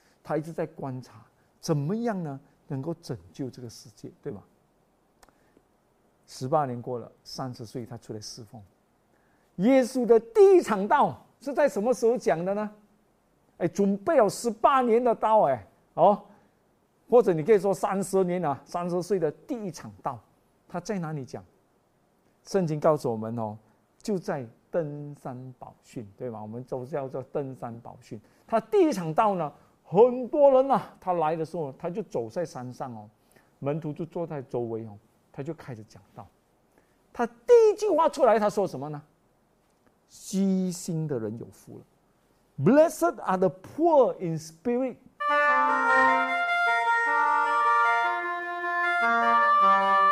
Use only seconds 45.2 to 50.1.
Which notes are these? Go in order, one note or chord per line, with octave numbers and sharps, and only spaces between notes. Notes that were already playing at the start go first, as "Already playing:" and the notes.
Already playing: D5
D4
C4
A#4
C4
F5
F5
F5
A#4
A#4
D4
A#4
D5
A#4
F5
F4
F4
F4
F4
F5
A#3
D5
D5
G3
D5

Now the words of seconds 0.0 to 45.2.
他一直在观察，怎么样呢？能够拯救这个世界，对吧？十八年过了，三十岁他出来侍奉。耶稣的第一场道是在什么时候讲的呢？哎，准备了十八年的道，哎，哦，或者你可以说三十年啊，三十岁的第一场道，他在哪里讲？圣经告诉我们哦，就在登山宝训，对吧？我们都叫做登山宝训。他第一场道呢，很多人呐，他来的时候，他就走在山上哦，门徒就坐在周围哦。他就开始讲道，他第一句话出来，他说什么呢？虚心的人有福了，Blessed are the poor in spirit，